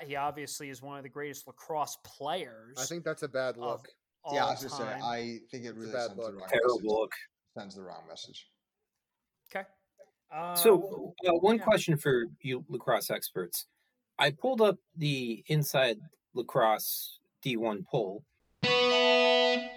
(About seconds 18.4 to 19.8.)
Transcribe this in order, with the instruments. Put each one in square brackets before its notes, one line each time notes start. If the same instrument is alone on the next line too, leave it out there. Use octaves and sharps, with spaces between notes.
[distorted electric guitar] B3 [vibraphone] B4 C#6
[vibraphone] E5 F#5 A5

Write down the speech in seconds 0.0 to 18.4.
He obviously is one of the greatest lacrosse players. I think that's a bad look. yeah, I was just saying. I think it It's a really bad sends the wrong Terrible message. look. Sends the wrong message. okay. Uh, So, uh, one yeah. question for you lacrosse experts. I pulled up the inside lacrosse D1 poll,